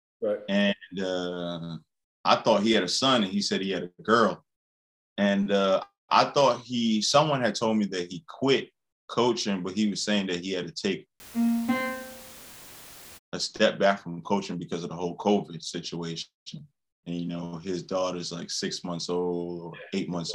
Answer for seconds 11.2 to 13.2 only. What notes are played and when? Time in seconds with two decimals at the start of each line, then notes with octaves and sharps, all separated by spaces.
11.35 A#3
11.69 C4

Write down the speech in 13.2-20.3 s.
a step back from coaching because of the whole COVID situation and you know his daughter's like six months old or eight months